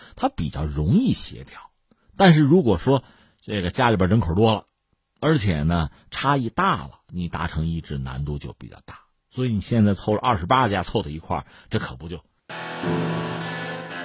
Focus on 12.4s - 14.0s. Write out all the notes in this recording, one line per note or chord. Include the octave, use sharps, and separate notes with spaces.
E2 B2
A1 F2 A#2
B3 C4
F2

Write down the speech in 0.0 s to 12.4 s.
它比较容易协调。但是如果说这个家里边人口多了，而且呢差异大了，你达成一致难度就比较大。所以你现在凑了二十八家凑到一块儿，这可不就？